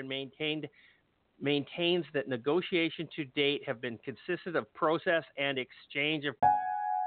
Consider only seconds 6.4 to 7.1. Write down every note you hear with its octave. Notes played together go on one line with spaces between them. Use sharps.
F#5 G#5